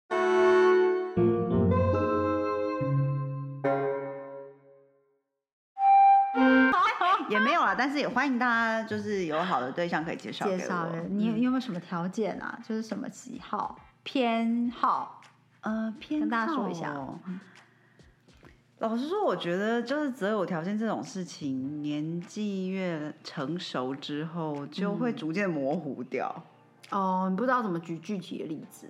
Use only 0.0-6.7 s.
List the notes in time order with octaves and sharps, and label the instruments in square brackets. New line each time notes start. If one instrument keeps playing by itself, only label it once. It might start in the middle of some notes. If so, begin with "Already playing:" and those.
[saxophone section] A3 E4 F#4
[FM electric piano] A2 F3 A3 [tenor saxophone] A#3
[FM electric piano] F#2 A#3 [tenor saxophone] C3
[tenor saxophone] C5
[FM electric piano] D#4 G#4 E6
C#3
[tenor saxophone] C#3 [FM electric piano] G5 C6
[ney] G5
[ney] C4 [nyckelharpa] A#4 C5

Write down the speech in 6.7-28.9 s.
也没有啦，但是也欢迎大家，就是有好的对象可以介绍介绍你你有没有什么条件啊？就是什么喜好偏好？呃，偏跟大家说一下。老实说，我觉得就是择偶条件这种事情，年纪越成熟之后，就会逐渐模糊掉。哦，你不知道怎么举具体的例子。